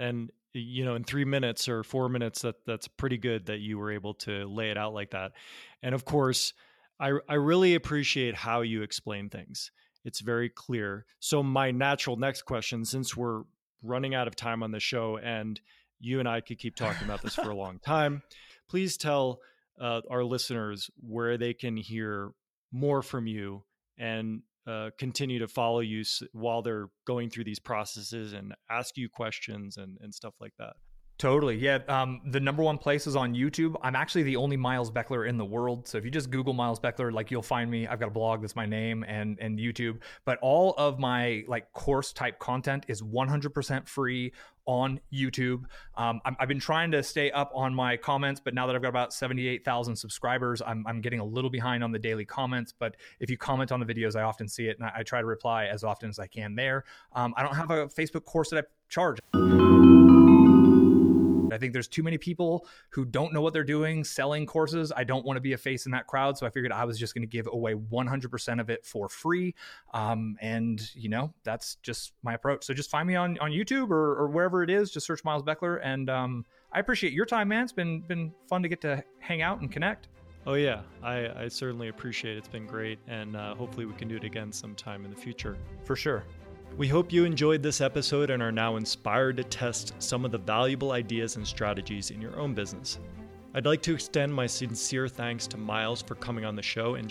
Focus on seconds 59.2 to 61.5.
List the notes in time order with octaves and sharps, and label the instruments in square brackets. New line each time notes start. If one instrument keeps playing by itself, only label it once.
[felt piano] F#2 [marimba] D#4 F#4
[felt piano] F#2 [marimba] F#4
[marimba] C4 E4
[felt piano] F#2
[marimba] C4 E4
[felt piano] E3
[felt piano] E3 [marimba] B3 D#4
[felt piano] G3 [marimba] A3 C4
[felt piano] G3 [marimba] D#4 F#4
[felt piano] E3 [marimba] D#4 F#4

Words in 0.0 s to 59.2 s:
And you know, in three minutes or four minutes, that that's pretty good that you were able to lay it out like that. And of course, I I really appreciate how you explain things. It's very clear. So my natural next question, since we're running out of time on the show, and you and I could keep talking about this for a long time, please tell uh, our listeners where they can hear more from you and uh, continue to follow you while they're going through these processes and ask you questions and, and stuff like that. Totally. Yeah. Um, the number one place is on YouTube. I'm actually the only Miles Beckler in the world. So if you just Google Miles Beckler, like you'll find me. I've got a blog that's my name and, and YouTube, but all of my like course type content is 100% free on YouTube. Um, i have been trying to stay up on my comments, but now that I've got about 78,000 subscribers, I'm, I'm, getting a little behind on the daily comments. But if you comment on the videos, I often see it and I, I try to reply as often as I can there. Um, I don't have a Facebook course that I charge.